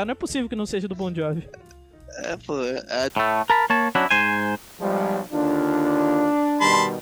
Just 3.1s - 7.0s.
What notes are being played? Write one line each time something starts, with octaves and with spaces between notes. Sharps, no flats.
A2 A3
A#4 A5 B5
A#3 C#5 A5
F#3 B3 C#4 D4 E4 F#4
G#2 C5 G#5
B1 F3 G3 G#3
D#2 D3 D4 F4
B2 D#3 G3 A5 B5 C6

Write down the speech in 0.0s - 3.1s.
Não é possível que não seja do Bon Jovi. É, pô, I